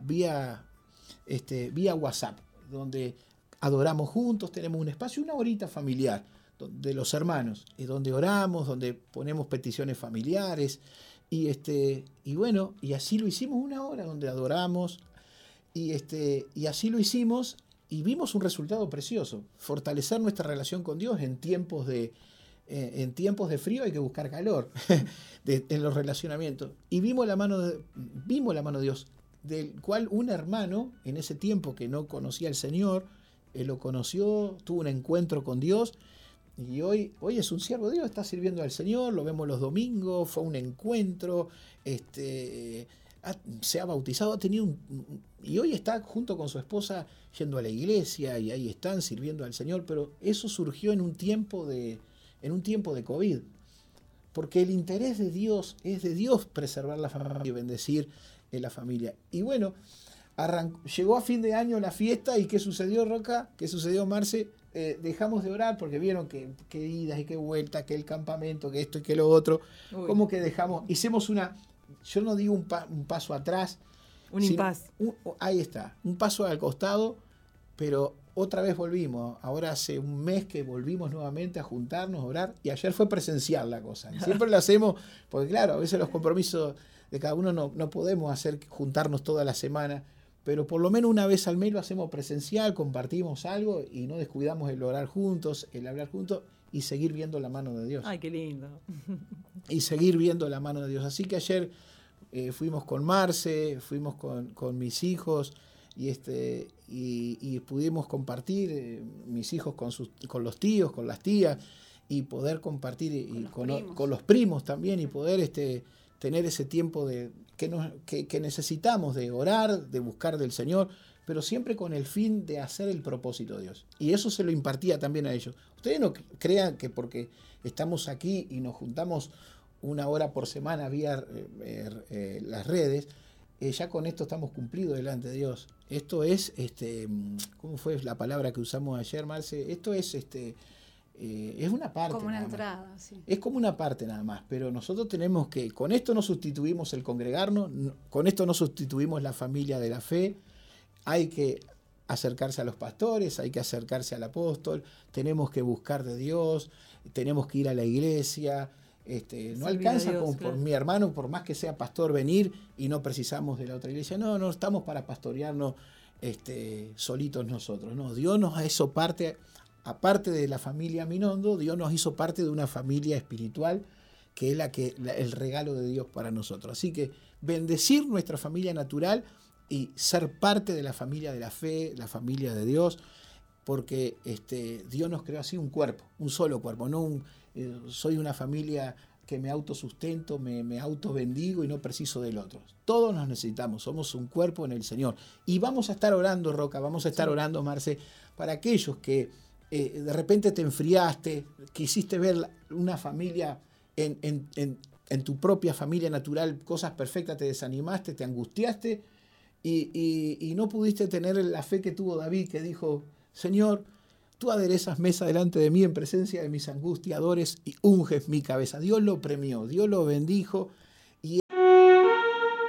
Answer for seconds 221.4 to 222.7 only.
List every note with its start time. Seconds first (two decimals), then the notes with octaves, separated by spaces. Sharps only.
221.54 F#4
222.07 A#4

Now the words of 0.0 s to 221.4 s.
vía, este, vía WhatsApp, donde adoramos juntos, tenemos un espacio, una horita familiar de los hermanos, y donde oramos, donde ponemos peticiones familiares, y, este, y bueno, y así lo hicimos una hora, donde adoramos, y, este, y así lo hicimos, y vimos un resultado precioso, fortalecer nuestra relación con Dios en tiempos de, eh, en tiempos de frío hay que buscar calor en los relacionamientos. Y vimos la, mano de, vimos la mano de Dios, del cual un hermano, en ese tiempo que no conocía al Señor, él lo conoció, tuvo un encuentro con Dios y hoy, hoy es un siervo de Dios, está sirviendo al Señor, lo vemos los domingos, fue un encuentro, este, se ha bautizado, ha tenido un, y hoy está junto con su esposa yendo a la iglesia y ahí están sirviendo al Señor, pero eso surgió en un tiempo de, en un tiempo de COVID. Porque el interés de Dios es de Dios preservar la familia y bendecir en la familia. Y bueno, llegó a fin de año la fiesta y ¿qué sucedió, Roca? ¿Qué sucedió, Marce? Eh, dejamos de orar porque vieron que, que, idas y qué vueltas, que el campamento, que esto y que lo otro. Como que dejamos, hicimos una, yo no digo un, paso atrás. Un impas. ahí está, un paso al costado, pero otra vez volvimos. Ahora hace un mes que volvimos nuevamente a juntarnos, a orar, y ayer fue presencial la cosa. Siempre lo hacemos, porque claro, a veces los compromisos de cada uno no, no podemos hacer juntarnos toda la semana, pero por lo menos una vez al mes lo hacemos presencial, compartimos algo y no descuidamos el orar juntos, el hablar juntos y seguir viendo la mano de Dios. Ay, qué lindo. Y seguir viendo la mano de Dios. Así que ayer eh, fuimos con Marce, fuimos con, mis hijos y, este, y, pudimos compartir, eh, mis hijos con, sus, con los tíos, con las tías, y poder compartir y, con, los, primos también y poder este, tener ese tiempo de, que, necesitamos de orar, de buscar del Señor, pero siempre con el fin de hacer el propósito de Dios. Y eso se lo impartía también a ellos. Ustedes no crean que porque estamos aquí y nos juntamos una hora por semana vía eh, eh, las redes, eh, ya con esto estamos cumplidos delante de Dios. Esto es, este, ¿cómo fue la palabra que usamos ayer, Marce? Esto es, este, es una parte. Como una entrada, sí. Es como una parte nada más, pero nosotros tenemos que, con esto no sustituimos el congregarnos, con esto no sustituimos la familia de la fe, hay que acercarse a los pastores, hay que acercarse al apóstol, tenemos que buscar de Dios, tenemos que ir a la iglesia. Este, no alcanza como por mi hermano, por más que sea pastor, venir y no precisamos de la otra iglesia. No, no estamos para pastorearnos este, solitos nosotros. No, Dios nos hizo parte, aparte de la familia Minondo, Dios nos hizo parte de una familia espiritual que es la que, el regalo de Dios para nosotros. Así que bendecir nuestra familia natural y ser parte de la familia de la fe, la familia de Dios, porque este, Dios nos creó así un cuerpo, un solo cuerpo, no un, eh, soy una familia que me autosustento, me, me auto bendigo y no preciso del otro. Todos nos necesitamos, somos un cuerpo en el Señor. Y vamos a estar orando, Roca, vamos a estar orando, Marce, para aquellos que eh, de repente te enfriaste, quisiste ver una familia en, tu propia familia natural, cosas perfectas, te desanimaste, te angustiaste y, no pudiste tener la fe que tuvo David, que dijo, Señor, tú aderezas mesa delante de mí en presencia de mis angustiadores y unges mi cabeza. Dios lo premió, Dios lo bendijo y